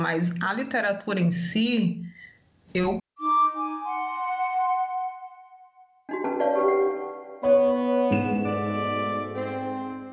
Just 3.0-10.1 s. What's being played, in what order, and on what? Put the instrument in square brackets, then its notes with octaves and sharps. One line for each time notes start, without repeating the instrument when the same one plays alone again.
[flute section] D#4 D6
G#5
F#5 C6
[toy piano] D4 D#4 F#4
C#4 A4 B4 G5 A5 A#5
D#4 B4 C#5 D5 F5
G4 A4 B4 G5
F#5
[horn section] B3 [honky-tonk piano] C#5
[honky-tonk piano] G#2 E7
[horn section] B2 A3 D5
C4